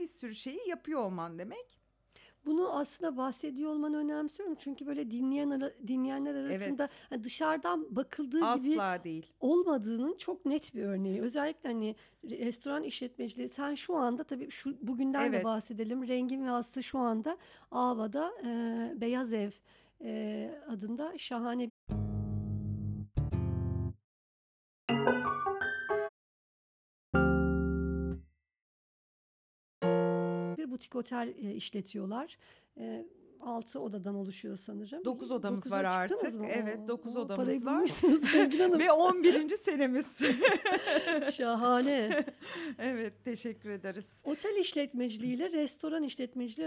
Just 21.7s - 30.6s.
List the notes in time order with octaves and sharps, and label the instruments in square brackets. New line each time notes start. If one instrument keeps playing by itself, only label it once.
[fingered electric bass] G1 G#2
C#2 A2 D3
E2 G#2 C3 F3
[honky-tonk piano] C#3 A#3 B6 F7
B3 B4 A5
C#6 D6 F#6
G4
G6 A6
G#4 E5 C#6
[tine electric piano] D2 F3 C4 G4 F6
[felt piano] F3 A#4 C#5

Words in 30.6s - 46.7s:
bir butik otel e, işletiyorlar. E, altı odadan oluşuyor sanırım. Dokuz odamız Dokuza var artık. Mı? Evet dokuz o, odamız parayı var. Hanım. Ve on birinci senemiz. Şahane. evet teşekkür ederiz. Otel işletmeciliği ile restoran işletmeciliği